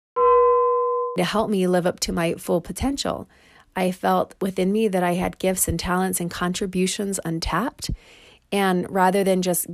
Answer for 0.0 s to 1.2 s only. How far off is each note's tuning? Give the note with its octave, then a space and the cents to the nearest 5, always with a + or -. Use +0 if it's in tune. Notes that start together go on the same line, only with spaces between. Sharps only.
B4 -30 C6 -35